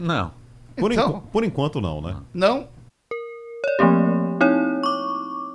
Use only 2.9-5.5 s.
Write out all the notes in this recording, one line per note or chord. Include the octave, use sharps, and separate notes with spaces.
A#4
C#5 D5
F3 A3 A#3 C4 G4
C4 D#4 E4 C#5
C#6 D6